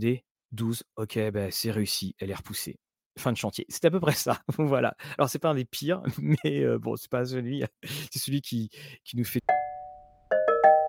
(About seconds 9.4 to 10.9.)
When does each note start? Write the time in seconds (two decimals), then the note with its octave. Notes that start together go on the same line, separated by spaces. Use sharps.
9.49 D5 F#5
10.31 C5 D#5
10.48 A#4 D5
10.64 D#5 G5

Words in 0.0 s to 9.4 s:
dé, 12. OK, bah, c'est réussi, elle est repoussée. Fin de chantier. C'était à peu près ça, voilà. Alors c'est pas un des pires, mais heu, bon, c'est pas celui c'est celui qui nous fait